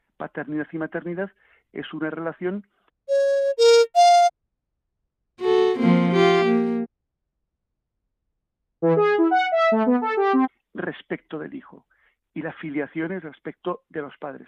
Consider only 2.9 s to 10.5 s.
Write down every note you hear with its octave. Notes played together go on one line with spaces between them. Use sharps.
C#5
A#4
F5
F#4 A4
F3 A#3 C4
F4 G4
A#3
E3
G#4
E4
F#5
E5
A3
B3
A4
G4
C4